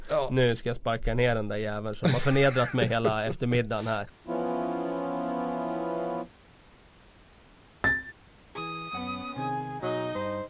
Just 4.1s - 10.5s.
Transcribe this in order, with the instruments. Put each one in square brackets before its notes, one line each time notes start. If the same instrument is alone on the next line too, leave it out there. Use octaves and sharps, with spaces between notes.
[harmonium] E3 F3 B3 C#4 E4 F4
[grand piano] A6
[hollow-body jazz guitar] E3 G#4 [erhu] D#6
[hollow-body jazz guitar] F#2 F#5 [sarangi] B3 [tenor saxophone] C#4
[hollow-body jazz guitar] C3 D#3 [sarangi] G#4
[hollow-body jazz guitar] B2 [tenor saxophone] F#3 [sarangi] D#4 [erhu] D#5
[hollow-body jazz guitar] G2 [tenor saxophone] C5